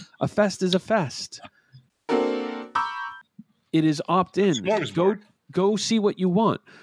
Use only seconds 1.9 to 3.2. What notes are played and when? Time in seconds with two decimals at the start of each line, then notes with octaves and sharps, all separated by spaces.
2.09 A#3 C4 D4 F#4 A4 A#4
2.75 A#5 B5 C#6 D6 E6 G6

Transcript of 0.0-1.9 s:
A fest is a fest.